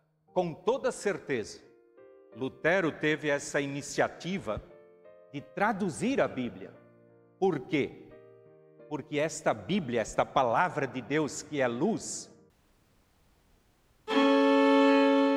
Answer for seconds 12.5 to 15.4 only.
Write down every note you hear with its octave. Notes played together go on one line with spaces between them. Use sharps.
C#4 A4